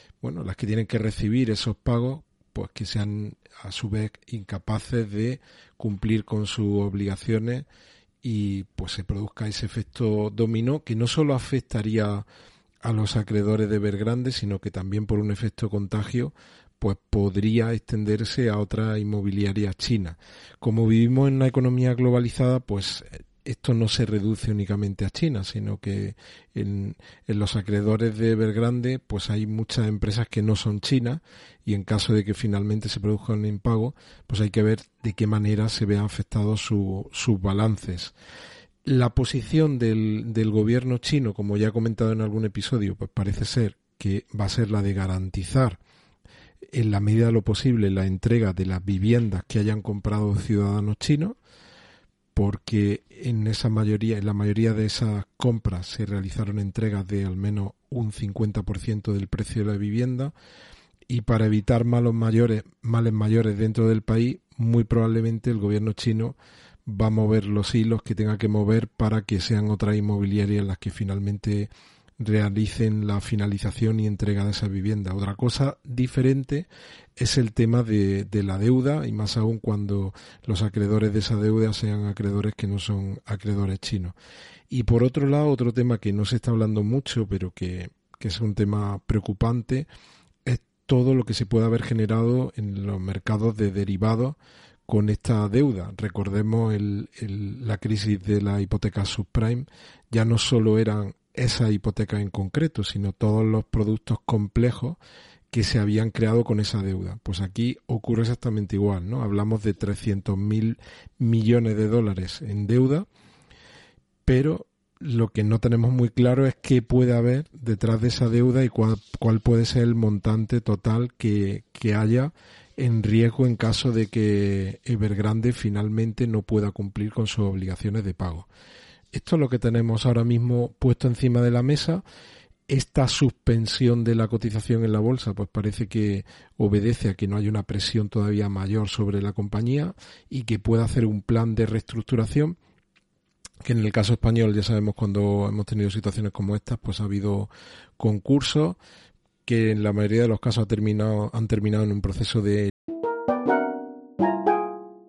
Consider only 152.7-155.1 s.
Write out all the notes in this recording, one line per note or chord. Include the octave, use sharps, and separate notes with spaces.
E4
A#4
B3 B4 D5 G5
C4 D4 F#4 A#4 E5 F#5
G3 E4 F4 G#5 A#5
F4 G#4 G5 G#5